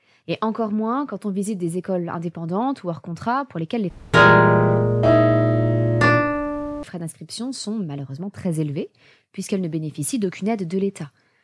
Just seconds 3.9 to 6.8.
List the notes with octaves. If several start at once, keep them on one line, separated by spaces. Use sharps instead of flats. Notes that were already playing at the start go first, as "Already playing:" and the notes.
A#2 E3 G3 G#3 A#4
D#4 E4
D4